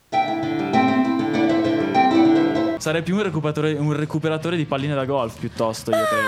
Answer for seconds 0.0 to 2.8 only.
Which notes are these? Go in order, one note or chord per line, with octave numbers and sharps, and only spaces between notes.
D3 E5 G5
E4
D3
G3
C4 E5 G5
C4
E4
D3
E4 D5 F#5
E4 C5 E5
D3 C5 E5
G3
C4 E5 G5
E4 D5 F#5
D3
C5 E5
G3
E4 C5 E5